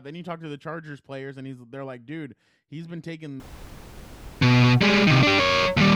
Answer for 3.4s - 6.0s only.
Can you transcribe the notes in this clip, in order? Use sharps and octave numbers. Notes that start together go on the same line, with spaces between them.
B2
G3 G#3
C3 D#3
D4 G4
A#4 C#5
D#2 G3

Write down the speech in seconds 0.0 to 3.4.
Then you talk to the Chargers players, and he's they're like, dude, he's been taking